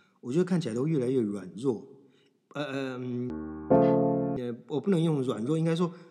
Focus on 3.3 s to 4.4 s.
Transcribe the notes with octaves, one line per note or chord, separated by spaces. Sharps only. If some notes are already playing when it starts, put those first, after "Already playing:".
Already playing: D#2 D#3
C#3 F3 A3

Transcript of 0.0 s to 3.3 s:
我觉得看起来都越来越软弱。呃呃，